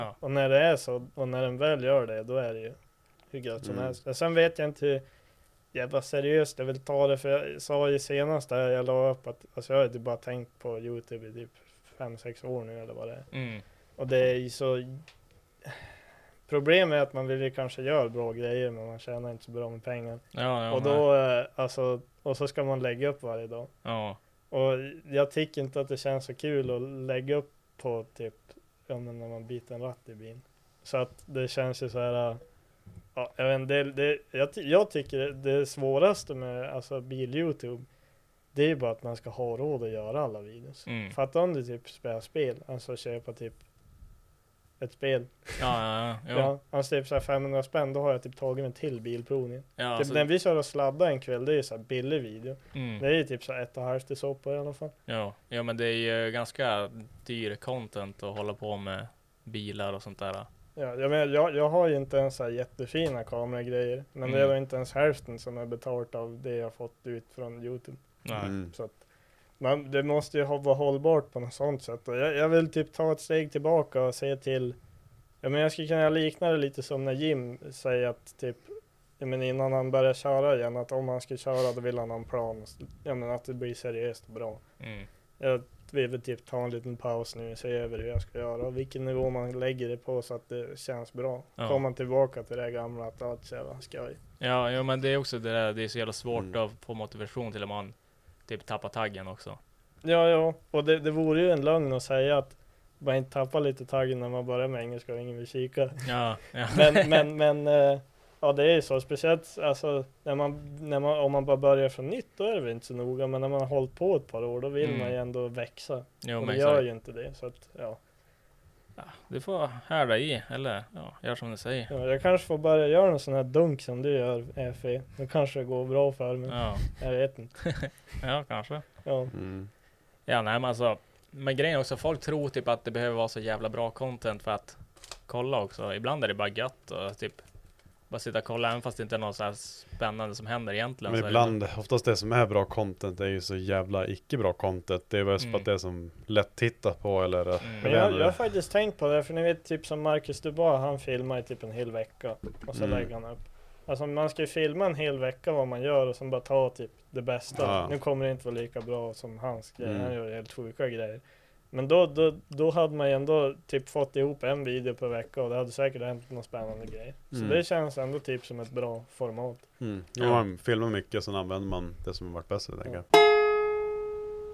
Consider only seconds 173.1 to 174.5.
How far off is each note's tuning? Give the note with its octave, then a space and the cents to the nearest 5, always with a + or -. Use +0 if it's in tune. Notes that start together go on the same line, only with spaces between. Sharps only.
G#4 +25 F5 +0